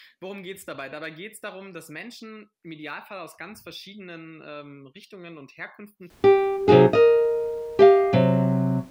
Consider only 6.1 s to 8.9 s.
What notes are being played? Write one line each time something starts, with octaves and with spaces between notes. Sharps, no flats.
G4
C3 F#3 D#4 F#4 G#4
A#4 D#5
G4 D#5 F5
C3 F#3